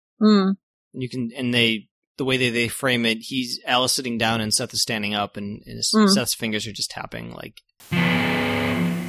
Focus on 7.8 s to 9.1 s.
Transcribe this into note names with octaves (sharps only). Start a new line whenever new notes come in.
F3 B3